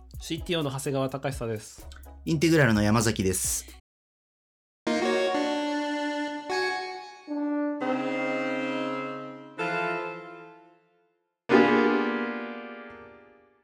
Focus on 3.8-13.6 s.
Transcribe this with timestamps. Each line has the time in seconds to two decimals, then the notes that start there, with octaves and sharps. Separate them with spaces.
4.87 A#3 D#4 F4
5.02 F#4 C#5
5.35 D4
6.50 F#4 G#5 C#7
7.29 D4
7.80 C#3 C4 D#4
9.58 E3 F3 F4 A4
11.49 A#3 B3 D4 F4 G4 G#4